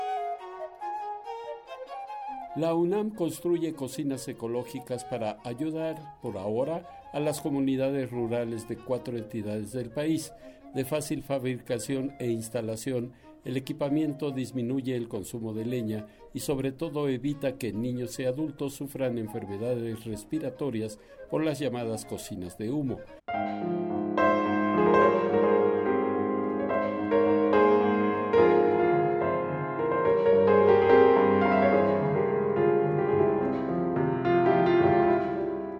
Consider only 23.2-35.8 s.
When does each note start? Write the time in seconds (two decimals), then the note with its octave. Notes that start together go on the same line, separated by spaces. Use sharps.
23.28 F5
23.33 G#2 E5 G5
23.62 F3
23.90 G#2
24.17 G#2 C5 E5
24.45 G#2
24.74 F3 G#4
24.86 A#4
24.94 C5
25.01 G3 A#4 C#5
25.30 G#2 A#4
25.43 G#4 C5
25.57 G#2
25.85 C4 G4 A#4
26.14 G#2
26.42 G#2
26.59 C#5
26.69 G#2 C5 E5
26.97 G#2
27.11 A#4 C#5
27.25 G#2
27.53 A#3 G#4 C5
27.81 G#2
28.10 G#2
28.33 A#4
28.37 F2 F4 G#4
28.66 E3
28.79 F4
28.93 C#3
29.21 F2 C5 E5
29.49 C#3
29.77 E3 A#4
29.91 C5
30.05 G3 A#4 C#5
30.25 A#4 C#5
30.33 G2
30.47 G#4 C5
30.61 G3
30.67 G4 A#4
30.82 G#4
30.89 C4 G4 A#4
31.16 G2
31.41 G2 F5
31.52 E5
31.62 C#5
31.72 E3 G#4 C5
32.01 C#3
32.15 G4 A#4
32.29 G#3
32.56 C#3 F4 G#4
32.84 C#3
32.98 G4
33.08 C#2 G#4
33.18 E4 G4
33.41 C4
33.69 F3
33.96 C3
34.25 F3 F4
34.45 E4 G4
34.52 F3
34.66 F4
34.80 C#2 G4
34.87 F4
35.03 F4
35.08 G3 E4
35.36 G3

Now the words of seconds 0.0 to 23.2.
La UNAM construye cocinas ecológicas para ayudar, por ahora, a las comunidades rurales de cuatro entidades del país de fácil fabricación e instalación, el equipamiento disminuye el consumo de leña y sobre todo evita que niños y adultos sufran enfermedades respiratorias por las llamadas cocinas de humo.